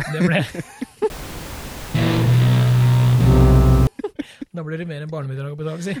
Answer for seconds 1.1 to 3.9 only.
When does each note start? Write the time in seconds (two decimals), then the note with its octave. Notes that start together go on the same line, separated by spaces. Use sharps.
1.95 A#2 E3
2.26 B1
3.20 B1 F2 C3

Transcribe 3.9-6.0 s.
Da blir det mer enn barnebidrag å betale, si.